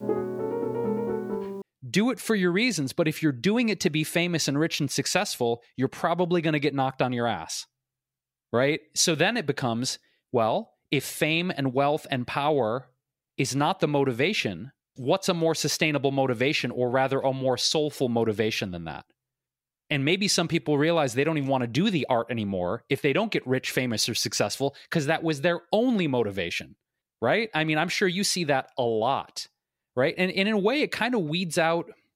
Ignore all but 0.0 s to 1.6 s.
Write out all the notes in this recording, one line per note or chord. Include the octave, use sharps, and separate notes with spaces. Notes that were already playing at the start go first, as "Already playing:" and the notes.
Already playing: B2 G#3 C#4
G#4
F#4
C#4 A4
A#4
B2 A4
A#4
G#3 A4
A#4
F#4 A4
G3 A4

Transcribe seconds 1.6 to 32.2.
do it for your reasons, but if you're doing it to be famous and rich and successful, you're probably going to get knocked on your ass right? So then it becomes, well, if fame and wealth and power is not the motivation, what's a more sustainable motivation or rather a more soulful motivation than that? And maybe some people realize they don't even want to do the art anymore if they don't get rich, famous, or successful because that was their only motivation, right? I mean, I'm sure you see that a lot, right? And, and in a way, it kind of weeds out,